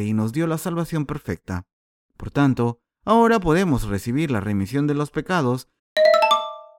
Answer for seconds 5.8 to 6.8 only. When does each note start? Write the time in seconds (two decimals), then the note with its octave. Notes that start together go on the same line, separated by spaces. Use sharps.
5.97 D#5
6.05 E5
6.14 E6
6.22 A5
6.31 D6